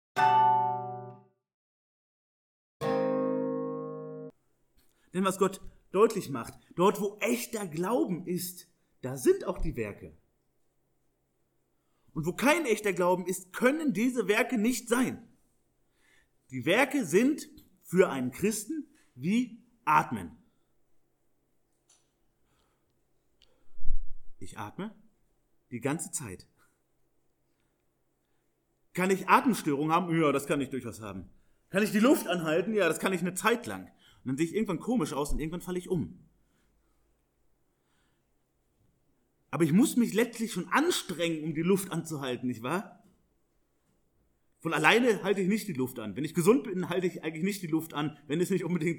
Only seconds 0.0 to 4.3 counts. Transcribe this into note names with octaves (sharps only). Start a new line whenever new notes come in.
B2 G3 F#5 A5
D#3 G#3 C4